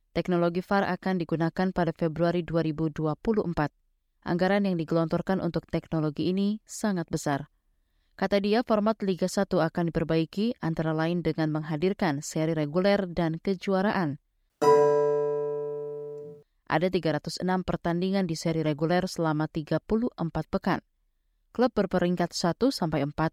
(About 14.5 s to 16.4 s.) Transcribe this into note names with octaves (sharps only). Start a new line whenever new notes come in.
D3 B5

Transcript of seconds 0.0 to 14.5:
teknologi VAR akan digunakan pada Februari 2024. Anggaran yang digelontorkan untuk teknologi ini sangat besar. Kata dia, format Liga 1 akan diperbaiki antara lain dengan menghadirkan seri reguler dan kejuaraan.